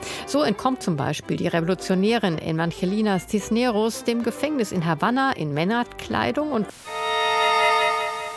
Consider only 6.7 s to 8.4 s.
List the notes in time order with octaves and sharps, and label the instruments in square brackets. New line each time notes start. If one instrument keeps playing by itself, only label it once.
[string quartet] A4 D#5 F5 A5 A#5 D#6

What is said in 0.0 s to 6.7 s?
So entkommt zum Beispiel die Revolutionärin Evangelina Cisneros dem Gefängnis in Havanna in Männerkleidung und